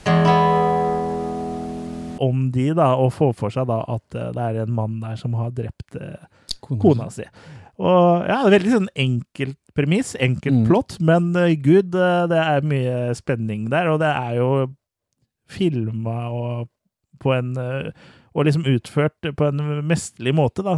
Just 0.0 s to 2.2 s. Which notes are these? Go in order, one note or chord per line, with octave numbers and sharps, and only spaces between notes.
E2 G#3
B3 E4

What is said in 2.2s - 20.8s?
om de, da, og får for seg da at eh, det er en mann der som har drept kona, kona si. Og ja, det er veldig sånn enkelt premiss, enkelt Mm. plott, men eh, gud, eh, det er mye spenning der, og det er jo filma og på en eh, og liksom utført på en mesterlig måte. Da.